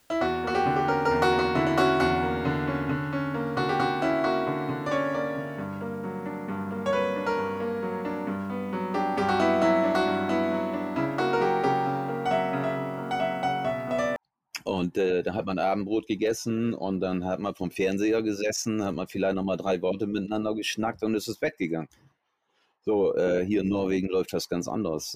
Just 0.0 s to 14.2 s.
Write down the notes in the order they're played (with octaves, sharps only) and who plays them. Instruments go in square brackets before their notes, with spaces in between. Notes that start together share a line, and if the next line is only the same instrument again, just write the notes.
[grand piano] E4
E2 F#4
A#3 F#4
G4
D3
G4
C#4 A#4
A#4
E2
F#4
A#3
F#4
D3 E4
E4
C#4 F#4
E2 F#4
A#3
D3
C#4
D3
C#4
A#3
D3 F#4
G4
D3 F#4
C#4 E4
A#3 F#4
D3
D3
D5
C#4 C#5
A#3 D5
D3
G2
A#3
F#3
D4
G2
A#3
C#5
F#3 B4
D4
A#4
G2
A#3
F#3
D4
G2
B3
F#3
D4 G4
G2 G4
F#4
B3 E4
F#3 E4
D4
F#4
G2
B3 E4
F#3
D4
C#3 E4
A#3 F#4
A#4
F#3 G4
C#3 G4
C#3
A#3
F#5
F#3 E5
C#3
E5
C#3
A#3
F#5
F#3 E5
C#3 F#5
B2 E5
B3 E5
D5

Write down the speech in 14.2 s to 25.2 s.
Und äh, da hat man Abendbrot gegessen und dann hat man vom Fernseher gesessen, hat man vielleicht nochmal drei Worte miteinander geschnackt und ist ins Bett gegangen. So, äh, hier in Norwegen läuft das ganz anders.